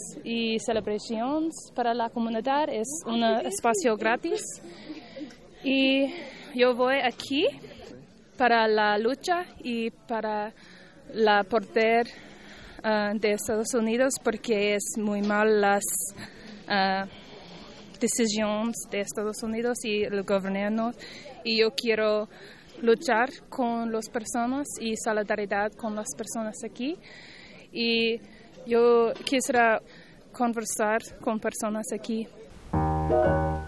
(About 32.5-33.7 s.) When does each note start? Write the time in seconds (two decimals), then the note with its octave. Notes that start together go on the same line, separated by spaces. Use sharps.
32.73 D#2
33.09 F4 A#4 D#5 F#5
33.22 D#2 C#5 F#6